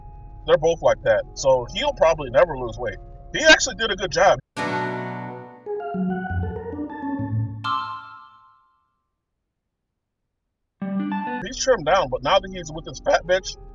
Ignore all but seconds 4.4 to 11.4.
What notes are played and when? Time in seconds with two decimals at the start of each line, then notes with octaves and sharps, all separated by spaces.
4.57 B2 F#3 A3 D4
5.66 G#4
5.80 F5
5.94 F#3
6.10 F#5
6.30 F2
6.43 A4
6.56 A#4
6.73 D4
6.90 A5
7.02 C#4
7.19 A2
7.64 A5 C6 D6 E6 F6
10.82 G3
11.00 D4
11.12 A5
11.27 B3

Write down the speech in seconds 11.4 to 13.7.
He's trimmed down, but now that he's with his fat bitch,